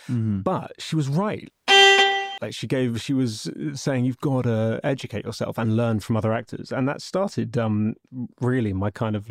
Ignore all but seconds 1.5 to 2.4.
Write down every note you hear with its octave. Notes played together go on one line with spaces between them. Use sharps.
G4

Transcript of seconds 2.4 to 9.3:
Like she gave, she was uh, saying, you've got to educate yourself and learn from other actors. And that started um, really my kind of